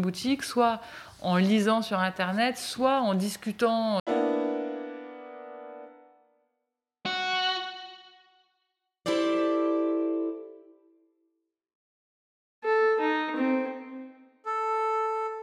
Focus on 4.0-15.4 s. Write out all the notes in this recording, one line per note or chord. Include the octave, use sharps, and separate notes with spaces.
A#3 B3 D4 E4
F#4
E4 G4 A4 C5 D5
A4
D#4
C4
A4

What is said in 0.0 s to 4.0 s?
boutique, soit en lisant sur Internet, soit en discutant